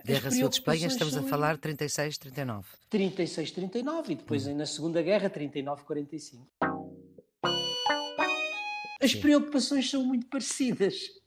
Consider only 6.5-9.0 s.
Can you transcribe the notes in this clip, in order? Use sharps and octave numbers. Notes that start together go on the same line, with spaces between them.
F#2 D#3 C4
C#2 F3 B4 F#6
D4 G#5
D4 D#4 F#4 D#5 D#6
G#5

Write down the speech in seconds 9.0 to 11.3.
As Sim. preocupações são muito parecidas.